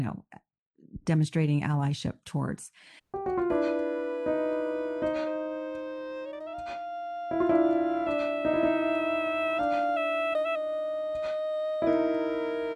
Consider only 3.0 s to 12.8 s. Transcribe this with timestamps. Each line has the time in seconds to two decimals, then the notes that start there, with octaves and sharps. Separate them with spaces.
3.14 G4
3.26 F#4
3.38 F4
3.50 D4 E4 B4
4.26 D#4
5.02 D#4 C5
5.14 C#5
5.27 C5
6.26 C#5
6.33 D5
6.40 D#5
6.47 E5
6.54 F5
7.31 E4
7.40 F4
7.49 D4 E4
8.06 D4 E5
8.45 D#4
8.53 E4
8.63 D#4
9.59 D4 F5
9.96 E5
10.35 D#5
10.45 E5
10.56 D#5
11.82 E4
11.87 D#4 A#4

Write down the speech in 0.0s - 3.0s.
know, demonstrating allyship towards.